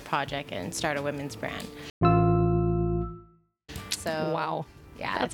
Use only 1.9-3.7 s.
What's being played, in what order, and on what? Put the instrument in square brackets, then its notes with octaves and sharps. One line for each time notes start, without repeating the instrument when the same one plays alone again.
[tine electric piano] A1 F4 E6